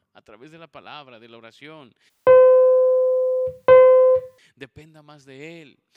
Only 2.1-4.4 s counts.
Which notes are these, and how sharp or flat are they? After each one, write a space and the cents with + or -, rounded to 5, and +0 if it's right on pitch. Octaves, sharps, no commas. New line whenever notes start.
C5 -40
C5 -35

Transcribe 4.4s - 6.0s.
dependa más de Él,